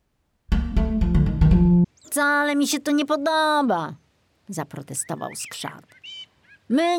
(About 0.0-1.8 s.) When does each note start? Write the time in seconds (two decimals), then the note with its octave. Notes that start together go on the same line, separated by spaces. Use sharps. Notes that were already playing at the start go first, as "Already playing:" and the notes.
0.52 A#3
0.76 A3
1.01 F3
1.15 D3
1.26 D#3
1.41 D#3
1.51 F3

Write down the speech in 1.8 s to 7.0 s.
Wcale mi się to nie podoba, Zaprotestował skrzat. My